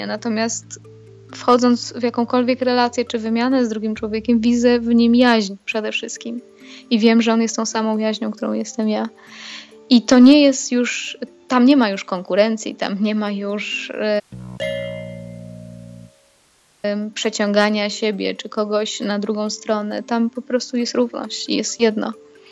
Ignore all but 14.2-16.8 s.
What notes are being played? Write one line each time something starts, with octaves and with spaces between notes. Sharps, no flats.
B1
A#1 C#5 D#5 C7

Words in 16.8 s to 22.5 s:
przeciągania siebie czy kogoś na drugą stronę. Tam po prostu jest równość, jest jedno.